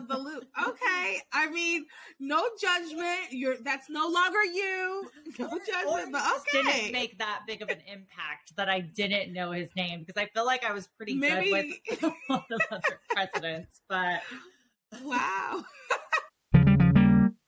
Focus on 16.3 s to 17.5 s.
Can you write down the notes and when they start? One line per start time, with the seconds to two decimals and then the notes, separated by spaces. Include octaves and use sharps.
16.54 D#2 C#3 F3
16.67 G3
16.80 F3
16.96 G3 A#3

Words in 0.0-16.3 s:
of the loop. Okay. I mean, no judgment. You're that's no longer you. No judgment, but okay. Didn't make that big of an impact that I didn't know his name because I feel like I was pretty Maybe. good with a lot of other presidents. But wow.